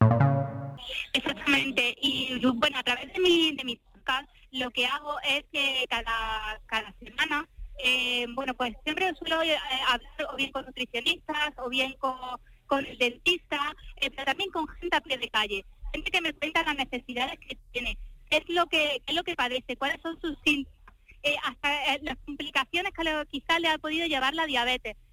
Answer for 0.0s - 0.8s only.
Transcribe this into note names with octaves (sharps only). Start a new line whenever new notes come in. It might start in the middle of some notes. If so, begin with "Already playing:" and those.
A2
A#2
C#3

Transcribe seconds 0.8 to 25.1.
Exactamente. Y bueno, a través de mi, de mi podcast lo que hago es que cada, cada semana, eh, bueno, pues siempre suelo eh, hablar o bien con nutricionistas o bien con con el dentista, eh, pero también con gente a pie de calle, gente que me cuenta las necesidades que tiene, qué es lo que, es lo que padece, cuáles son sus síntomas, eh, hasta eh, las complicaciones que quizás le ha podido llevar la diabetes.